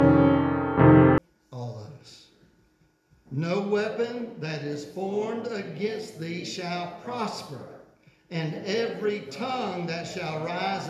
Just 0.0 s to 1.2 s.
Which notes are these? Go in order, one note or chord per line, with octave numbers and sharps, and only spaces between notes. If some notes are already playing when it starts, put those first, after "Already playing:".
Already playing: F2 C3 D#3 C#4
F2 C3 D#3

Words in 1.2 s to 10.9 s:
All of us. No weapon that is formed against thee shall prosper, and every tongue that shall rise